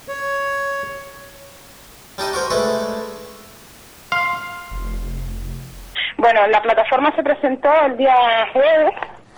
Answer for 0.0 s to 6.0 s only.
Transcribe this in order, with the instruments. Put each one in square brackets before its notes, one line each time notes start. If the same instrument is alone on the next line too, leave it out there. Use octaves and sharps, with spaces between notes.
[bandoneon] C#5
[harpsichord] G3 D4 D#4 D#5
F#4 A#4 C5
G#3 A3 D4 B4
[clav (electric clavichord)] F5 [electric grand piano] C6
[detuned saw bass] F1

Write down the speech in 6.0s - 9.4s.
Bueno, la plataforma se presentó el día jueves